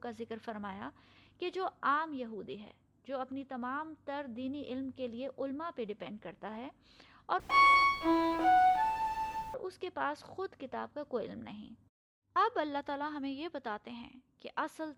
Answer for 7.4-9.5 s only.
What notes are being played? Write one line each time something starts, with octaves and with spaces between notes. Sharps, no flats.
C#6
E4
F#5
A5